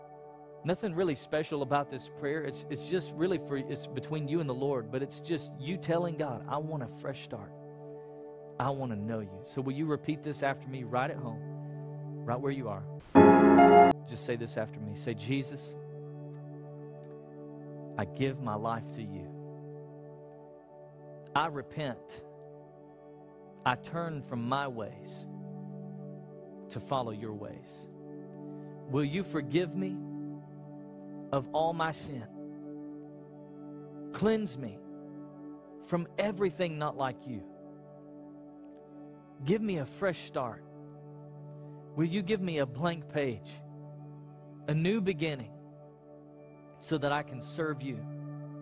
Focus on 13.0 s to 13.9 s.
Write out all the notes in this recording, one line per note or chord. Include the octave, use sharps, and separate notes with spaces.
F#2 F3 G#3 G#5
F5